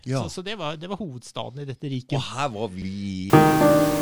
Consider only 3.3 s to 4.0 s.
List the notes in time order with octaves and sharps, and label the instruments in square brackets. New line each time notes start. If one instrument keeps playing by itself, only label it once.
[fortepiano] D#3
D4